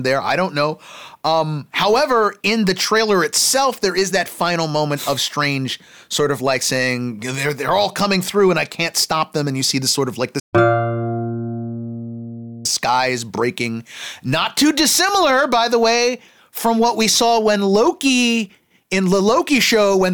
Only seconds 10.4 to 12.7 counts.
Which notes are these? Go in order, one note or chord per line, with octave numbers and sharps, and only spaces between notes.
A#2 F5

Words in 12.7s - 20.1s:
sky is breaking. Not too dissimilar, by the way, from what we saw when Loki in the Loki show when